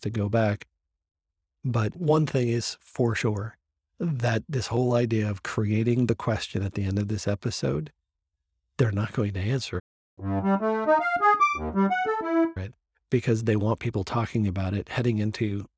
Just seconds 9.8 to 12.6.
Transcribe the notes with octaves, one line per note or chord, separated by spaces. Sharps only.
G2
G3
A3
D#4
F5
G#4
D6
D#2
G3
F#5
A4
E4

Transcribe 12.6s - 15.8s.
it because they want people talking about it heading into